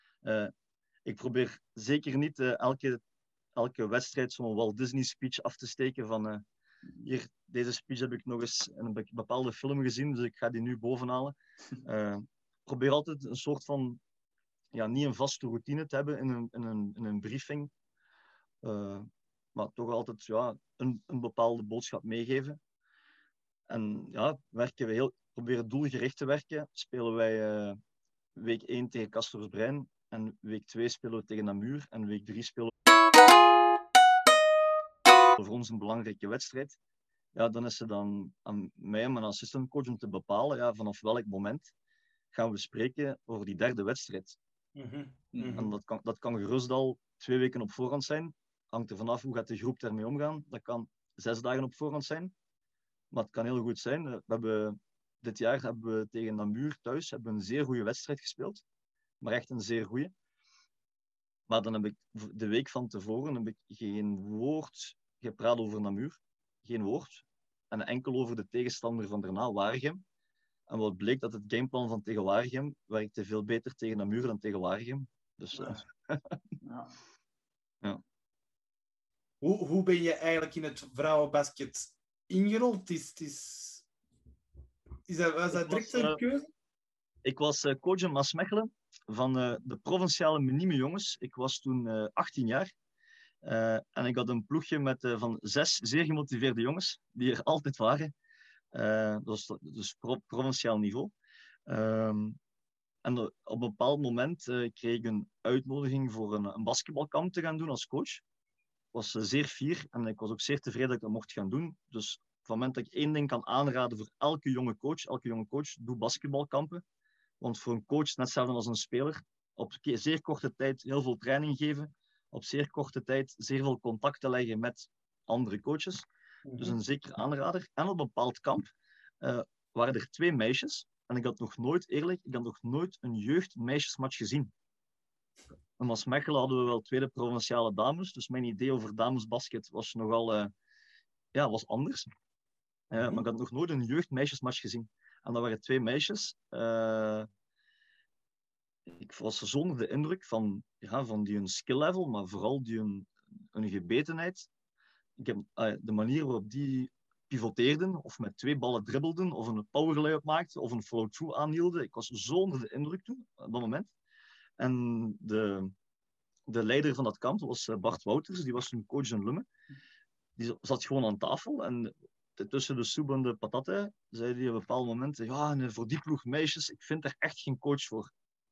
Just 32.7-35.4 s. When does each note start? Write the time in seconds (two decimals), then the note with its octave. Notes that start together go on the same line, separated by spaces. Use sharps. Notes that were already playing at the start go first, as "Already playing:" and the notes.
32.87 E4 C#5
33.14 D#4 B4 F#5
33.28 F4 G#4
33.95 F#5
34.27 D#5
35.06 F4 F#4 B4 D#6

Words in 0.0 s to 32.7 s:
Uh, ik probeer zeker niet uh, elke, elke wedstrijd zo'n Walt Disney speech af te steken van uh, hier, deze speech heb ik nog eens in een bepaalde film gezien, dus ik ga die nu bovenhalen. Uh, probeer altijd een soort van, ja, niet een vaste routine te hebben in een, in een, in een briefing, uh, maar toch altijd ja, een, een bepaalde boodschap meegeven. En ja, werken we heel, proberen doelgericht te werken. Spelen wij uh, week 1 tegen Brein en week 2 spelen we tegen Namur en week 3 spelen